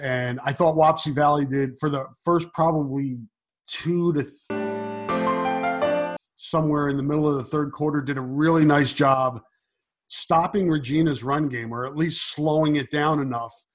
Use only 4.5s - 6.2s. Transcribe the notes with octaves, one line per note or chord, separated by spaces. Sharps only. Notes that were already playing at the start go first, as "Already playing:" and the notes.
Already playing: A2 G3 D4
F3 A3 C4 D6
C6
G5
F5
F3 D4 D5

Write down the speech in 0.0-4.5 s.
And I thought Wapsie Valley did for the first probably two to th-